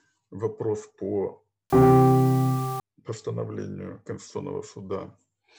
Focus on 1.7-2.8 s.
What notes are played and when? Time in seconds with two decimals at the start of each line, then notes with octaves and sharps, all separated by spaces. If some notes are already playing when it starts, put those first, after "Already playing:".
1.72 C3 E3 G4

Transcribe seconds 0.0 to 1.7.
вопрос по